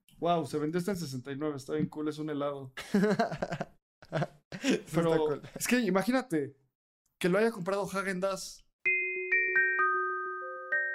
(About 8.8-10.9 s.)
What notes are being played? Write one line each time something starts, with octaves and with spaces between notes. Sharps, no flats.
F#4 C7 D#7
F#4
F#4
A4 A#6 D7
F#4
G6 A#6
F#4
F#4 D#6 G6
F#4
F#4
F#4
C5
F#4
D5 G6 A#6